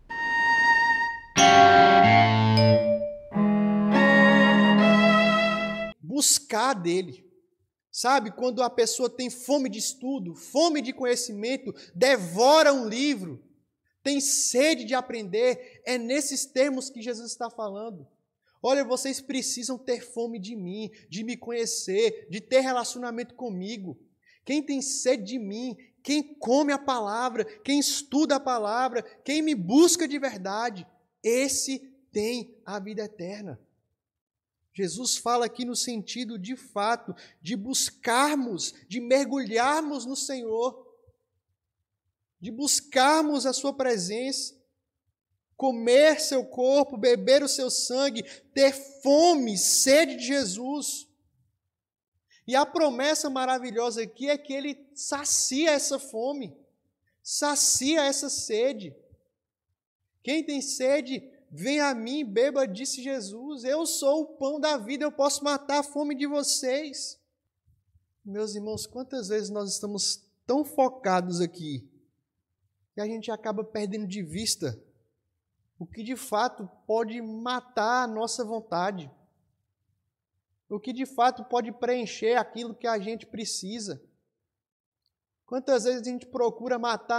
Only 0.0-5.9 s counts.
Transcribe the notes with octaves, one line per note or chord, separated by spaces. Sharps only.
A#5
G3 C#4 F#4 F5 G5
A2
D5
E3 G#3
C#4 A#5
E5